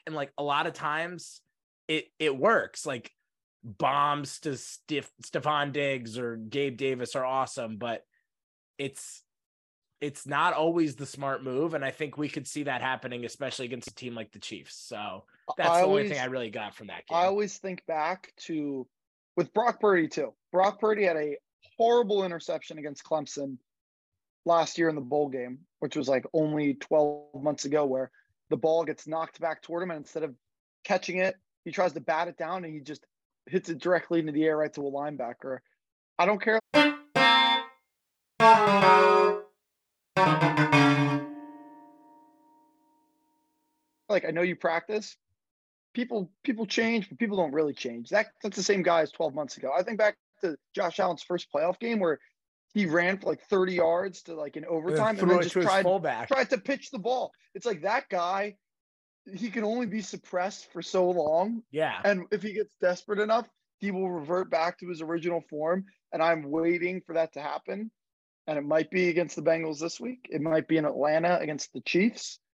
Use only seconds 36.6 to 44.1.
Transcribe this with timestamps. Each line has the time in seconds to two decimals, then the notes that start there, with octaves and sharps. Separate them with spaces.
36.74 C4 D4
37.16 A#3 C4
38.40 A3
38.54 G#3
38.67 G3
38.81 F#3 G#3
40.17 F#3
40.26 D#3 F3
40.41 D3 E3
40.57 D3
40.72 C#3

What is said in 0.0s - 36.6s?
And like a lot of times it it works. Like bombs to Steph, Stefon Diggs or Gabe Davis are awesome but it's it's not always the smart move and i think we could see that happening especially against a team like the chiefs so That's I the always, only thing I really got from that game. I always think back to with Brock Purdy too. Brock Purdy had a horrible interception against Clemson last year in the bowl game, which was like only 12 months ago, where the ball gets knocked back toward him, and instead of catching it, he tries to bat it down and he just hits it directly into the air right to a linebacker. I don't care.